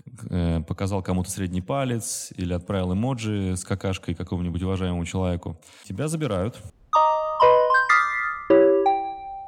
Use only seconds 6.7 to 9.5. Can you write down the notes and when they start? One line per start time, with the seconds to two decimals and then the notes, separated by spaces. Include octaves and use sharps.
6.93 D#5 A#5 D6 D#6
7.40 B4 D#5 B5 C6
7.70 C6 G6
7.89 D6 D#6 F6 A6 B6 C7
8.50 E4 G4 C#5
8.86 G5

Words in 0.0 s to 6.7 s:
э, показал кому-то средний палец, или отправил эмоджи с какашкой какому-нибудь уважаемому человеку, тебя забирают